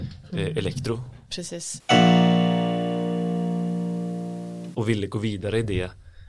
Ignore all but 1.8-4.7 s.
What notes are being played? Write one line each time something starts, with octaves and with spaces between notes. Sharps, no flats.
A#1 A#2 E5 F#5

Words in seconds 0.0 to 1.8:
eh, elektro Precis.